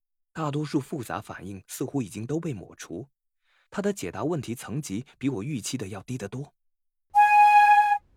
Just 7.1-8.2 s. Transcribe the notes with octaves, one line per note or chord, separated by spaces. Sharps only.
G#5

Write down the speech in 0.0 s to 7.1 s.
大多数复杂反应似乎已经都被抹除。他的解答问题层级比我预期的要低得多。”